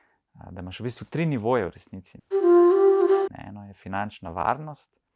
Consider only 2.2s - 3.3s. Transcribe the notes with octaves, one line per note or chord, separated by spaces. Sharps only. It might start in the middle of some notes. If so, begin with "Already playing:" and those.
G4
F4
G4
F4
G4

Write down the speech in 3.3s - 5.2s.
Ne. Eno je finančna varnost,